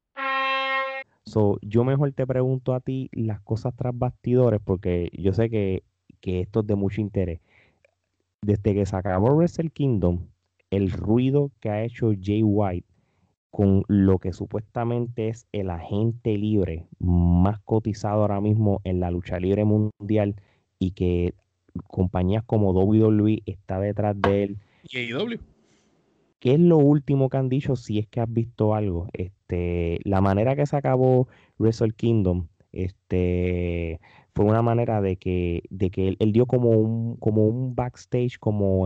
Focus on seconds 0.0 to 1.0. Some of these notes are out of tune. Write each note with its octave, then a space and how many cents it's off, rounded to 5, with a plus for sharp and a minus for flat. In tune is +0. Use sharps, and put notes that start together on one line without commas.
C4 +35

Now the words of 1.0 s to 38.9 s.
So, yo mejor te pregunto a ti las cosas tras bastidores, porque yo sé que, que esto es de mucho interés desde que se acabó Wrestle Kingdom, el ruido que ha hecho Jay White con lo que supuestamente es el agente libre más cotizado ahora mismo en la lucha libre mundial y que compañías como WWE está detrás de él. Y AEW. ¿Qué es lo último que han dicho si es que has visto algo? Este, la manera que se acabó Wrestle Kingdom, este, fue una manera de que, de que él, dio como un, como un backstage, como